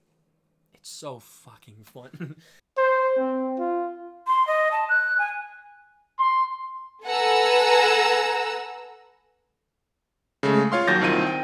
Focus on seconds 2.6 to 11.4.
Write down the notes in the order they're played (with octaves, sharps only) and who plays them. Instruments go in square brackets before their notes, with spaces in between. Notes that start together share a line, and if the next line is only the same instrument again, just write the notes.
[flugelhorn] C5
C4
F4
[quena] C6
D#5
A5
F#6
G#5
[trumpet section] C6
[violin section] A4 B4 F#5 G#5 A#5 E6
[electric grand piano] C#3 G#3 A3
F4 C#5 F5 C6
D#2 F#3 G6 A6 A#6
C2 D#3 C4 F4 D#7
G5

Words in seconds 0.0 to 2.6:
It's so fucking fun.